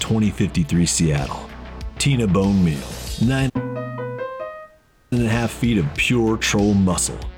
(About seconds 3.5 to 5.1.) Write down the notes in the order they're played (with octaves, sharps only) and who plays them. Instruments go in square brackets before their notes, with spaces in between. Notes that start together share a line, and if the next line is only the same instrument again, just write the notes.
[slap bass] B2 A3 C4 [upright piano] B4
[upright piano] D#5
B4
C5
D#5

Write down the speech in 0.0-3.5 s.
2053 Seattle. Tina Bone Meal, nine